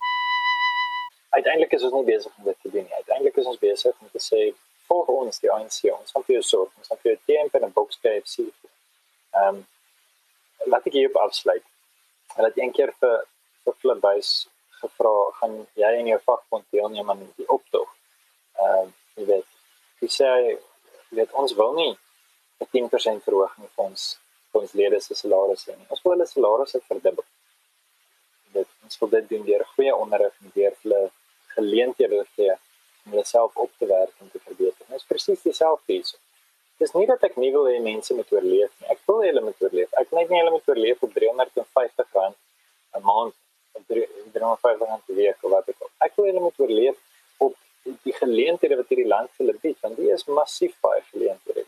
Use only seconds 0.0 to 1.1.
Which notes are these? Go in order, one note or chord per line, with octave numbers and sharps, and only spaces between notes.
B5